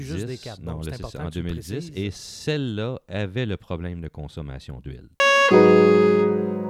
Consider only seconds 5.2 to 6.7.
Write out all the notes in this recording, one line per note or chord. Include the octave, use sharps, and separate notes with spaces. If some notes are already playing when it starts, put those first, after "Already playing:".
Already playing: C#5
G#2 F#3 D#4 G#4 B4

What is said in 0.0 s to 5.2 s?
juste des quatre. Non, Bon, le c'est 6 important en que tu le 2010. précises. Et celle-là avait le problème de consommation d'huile.